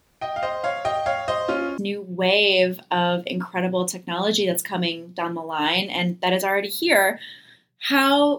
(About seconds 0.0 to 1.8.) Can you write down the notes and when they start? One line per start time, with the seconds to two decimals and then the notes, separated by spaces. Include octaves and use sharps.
0.21 D#5 G5
0.36 F5
0.43 C5 D#5
0.64 C#5 F5
0.85 D#5 G5
1.06 C#5 F5
1.28 C5 D#5
1.48 C#4 F4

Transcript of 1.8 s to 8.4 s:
new wave of incredible technology that's coming down the line and that is already here, how